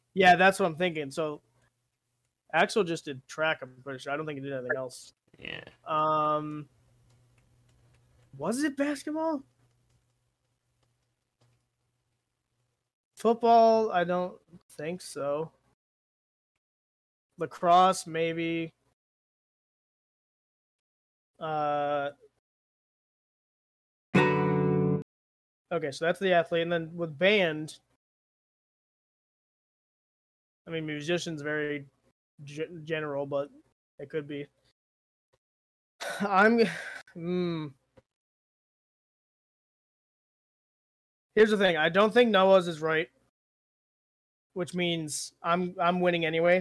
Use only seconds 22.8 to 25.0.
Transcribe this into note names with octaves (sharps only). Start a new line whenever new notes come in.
F#2 D3 F#4 B4 A#5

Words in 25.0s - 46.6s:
okay, so that's the athlete, and then with band, I mean, musician's very g- general, but it could be. I'm. Mm. Here's the thing. I don't think Noah's is right, which means I'm I'm winning anyway.